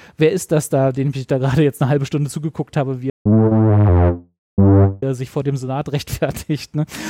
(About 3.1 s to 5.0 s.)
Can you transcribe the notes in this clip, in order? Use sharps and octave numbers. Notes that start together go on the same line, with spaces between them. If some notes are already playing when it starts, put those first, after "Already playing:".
G#2
A2
A2
G#2
F2
G2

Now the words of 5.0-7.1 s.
er sich vor dem Senat rechtfertigt. Ne?